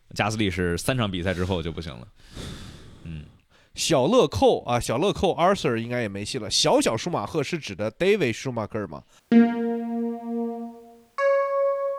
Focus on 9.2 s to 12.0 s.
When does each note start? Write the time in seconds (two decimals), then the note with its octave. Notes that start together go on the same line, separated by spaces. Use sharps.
9.32 A#3
11.18 C#5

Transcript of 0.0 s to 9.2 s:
加斯利是三场比赛之后就不行了。小乐扣啊，小乐扣 Arthur 应该也没戏了。小小舒马赫是指的 David Schumacher 吗？